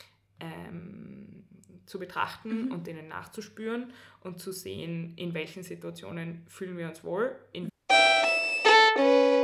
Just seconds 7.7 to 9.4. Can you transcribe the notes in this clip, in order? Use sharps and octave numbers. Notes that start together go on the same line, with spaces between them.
E5 G5
E7
A4
C#4 B4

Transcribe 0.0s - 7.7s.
ähm, zu betrachten mhm. und denen nachzuspüren und zu sehen, in welchen Situationen fühlen wir uns wohl, in mhm.